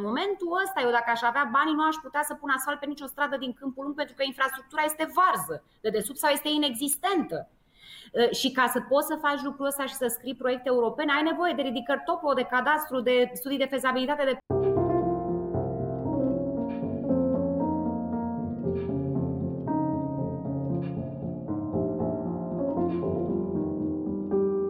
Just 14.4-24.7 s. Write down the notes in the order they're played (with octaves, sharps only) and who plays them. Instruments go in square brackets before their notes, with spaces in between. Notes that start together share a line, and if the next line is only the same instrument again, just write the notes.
[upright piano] C2 [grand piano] G4
[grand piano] G4
[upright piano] C2 [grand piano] F4
[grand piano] F4
[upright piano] F3 [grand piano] F4
[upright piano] F3
C2
C3
[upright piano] C2 [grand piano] D#4
[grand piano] C#4
C4
[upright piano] F3 [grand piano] C#4
[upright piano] A#3
G1
[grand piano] C#4
[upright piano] F2 [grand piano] C4
[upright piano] F2 [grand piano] C#4
[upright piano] A#3 [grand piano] D#4
[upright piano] A#3
A#3
G1
[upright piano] F1 [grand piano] G4
[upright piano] C#3
F2
F2
[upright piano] C#3 [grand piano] D#4
[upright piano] C#3
F1
C#3
F3
A#1
A#1
G#2
[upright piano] A#1 [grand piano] G4
[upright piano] A#1
F3
F3
[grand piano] C#4
D#4
[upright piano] F2 [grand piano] F4
[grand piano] F4
[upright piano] G1 [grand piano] G4
[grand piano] F4
[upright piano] G3 [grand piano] F4
[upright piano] D#3
D#3
G3
[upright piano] G3 [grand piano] G4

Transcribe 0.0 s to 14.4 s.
momentul ăsta, eu dacă aș avea banii, nu aș putea să pun asfalt pe nicio stradă din Câmpul Lung pentru că infrastructura este varză de desubt sau este inexistentă. Uh, și ca să poți să faci lucrul ăsta și să scrii proiecte europene, ai nevoie de ridicări topo, de cadastru, de studii de fezabilitate, de